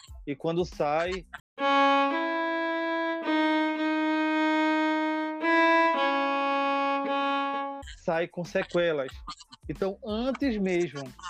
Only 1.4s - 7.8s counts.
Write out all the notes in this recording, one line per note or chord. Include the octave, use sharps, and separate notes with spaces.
C#4
E4
D#4
D#4
E4
C#4
C#4